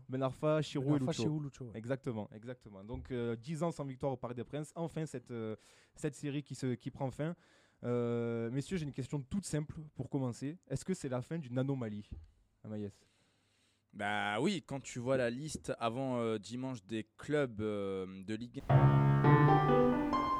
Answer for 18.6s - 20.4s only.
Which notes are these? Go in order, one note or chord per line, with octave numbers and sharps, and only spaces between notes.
C#2
D3
G4
B3
D4
C6